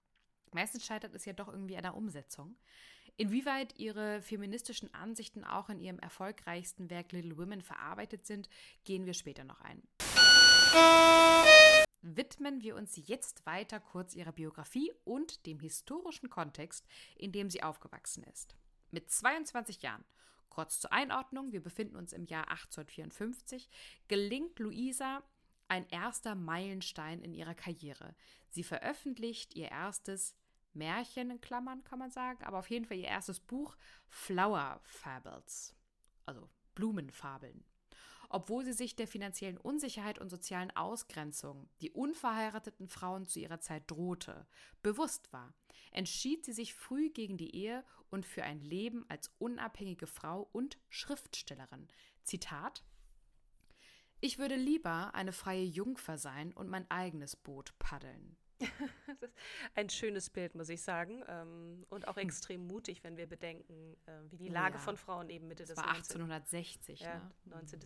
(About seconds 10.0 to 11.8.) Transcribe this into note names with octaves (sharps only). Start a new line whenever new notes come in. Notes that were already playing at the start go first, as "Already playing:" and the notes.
F#6
E4
D#5